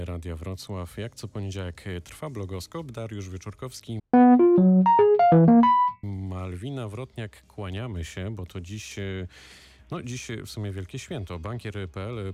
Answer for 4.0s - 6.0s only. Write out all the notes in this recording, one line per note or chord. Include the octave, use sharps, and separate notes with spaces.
B3
F4
F#3
A#5
G#4
F5
E3
A#3
B5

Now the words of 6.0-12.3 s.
Malwina Wrotniak, kłaniamy się, bo to dziś... e, No dziś w sumie wielkie święto. Bankier.pl,